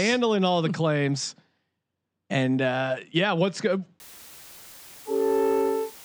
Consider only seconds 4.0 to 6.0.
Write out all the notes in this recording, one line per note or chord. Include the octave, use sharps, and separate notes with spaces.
C#4 G4 A4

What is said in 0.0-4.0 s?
handling all the claims. And uh, yeah, what's good?